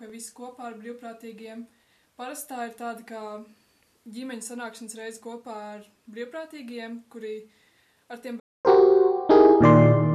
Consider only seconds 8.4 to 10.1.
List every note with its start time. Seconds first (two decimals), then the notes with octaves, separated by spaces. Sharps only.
8.65 F#4 G4 A#4 C5
9.29 D#4 E4 G4 G#4 A#4
9.61 A#2 D#3 D5 C6